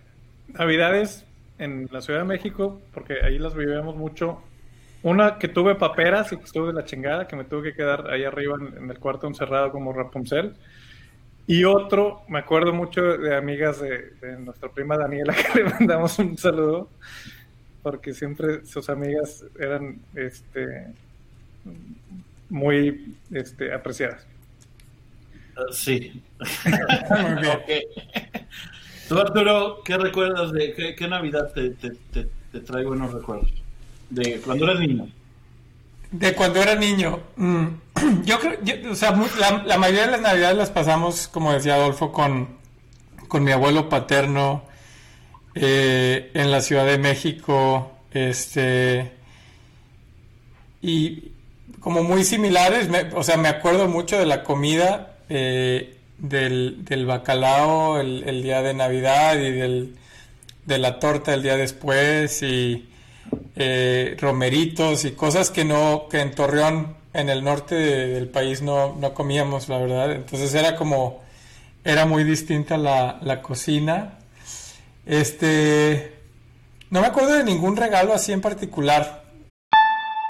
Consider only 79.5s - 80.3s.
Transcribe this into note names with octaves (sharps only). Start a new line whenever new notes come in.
A5